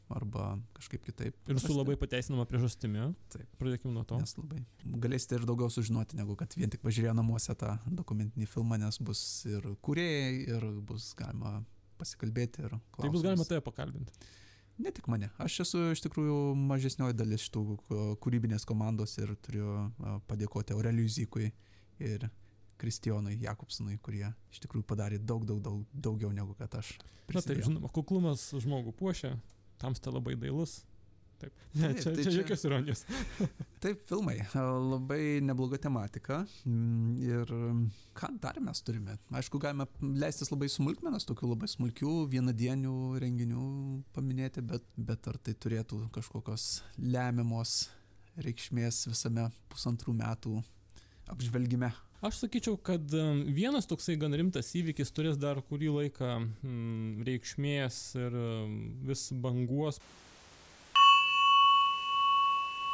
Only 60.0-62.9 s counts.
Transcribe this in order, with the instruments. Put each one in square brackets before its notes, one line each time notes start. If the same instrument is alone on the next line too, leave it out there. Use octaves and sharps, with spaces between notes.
[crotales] C#6 E7 F#7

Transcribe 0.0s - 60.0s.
arba kažkaip kitaip. Ir su labai pateisinama priežastimi. Taip. Pradėkime nuo to. Nes labai. Galėsite ir daugiau sužinoti, negu kad vien tik pažiūrėję namuose tą dokumentinį filmą, nes bus ir kuriejai, ir bus galima pasikalbėti ir klausti. Tai bus galima tave pakalbinti. Ne tik mane. Aš esu iš tikrųjų mažesnioji dalis šitų kūrybinės komandos ir turiu padėkoti Aurelijui Zykui ir Kristijonui Jakobsonui, kurie iš tikrųjų padarė daug, daug, daug daugiau negu kad aš. Prisidėjau. Na taip, žinoma, kuklumas žmogų puošia, tamsta labai dailus, Taip. Ne, čia, tai čia, čia jokios ironijos. Taip, filmai. Labai nebloga tematika. Mm, ir ką dar mes turime? Aišku, galime leistis labai smulkmenas, tokių labai smulkių, vienadienių renginių paminėti, bet, bet ar tai turėtų kažkokios lemiamos reikšmės visame pusantrų metų apžvelgime? Aš sakyčiau, kad vienas toksai gan rimtas įvykis turės dar kurį laiką mm, reikšmės ir vis banguos